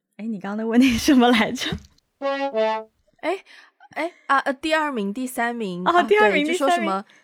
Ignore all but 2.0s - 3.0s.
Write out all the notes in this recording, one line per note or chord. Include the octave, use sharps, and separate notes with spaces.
C#4
A3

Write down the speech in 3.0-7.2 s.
哎，哎啊，呃，第二名、第三名啊，第二名、第三名，